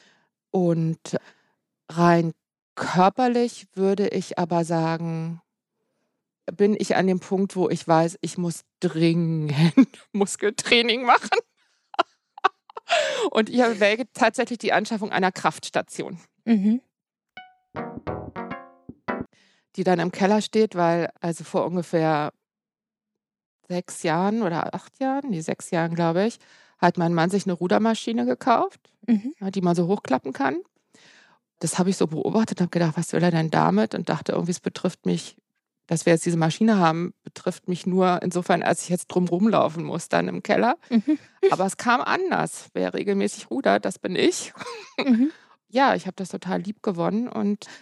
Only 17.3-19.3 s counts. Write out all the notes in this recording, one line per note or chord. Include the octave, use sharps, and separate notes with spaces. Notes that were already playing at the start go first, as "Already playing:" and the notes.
F#5
D#3 F#3 A#3 B3
E2 G#2 B2
F#3 A#3 E4
C4 F4 C#5
G3 A3 B3 C#4 E4 F#4